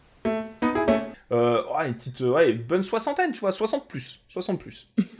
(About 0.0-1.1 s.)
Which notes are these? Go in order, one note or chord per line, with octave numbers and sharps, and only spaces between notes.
A3
B3 D#4
E4 G#4
A3 C#4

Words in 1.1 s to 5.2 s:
Euh, ouais, une petite ouais, une bonne soixantaine, tu vois, 60 plus, 60 plus.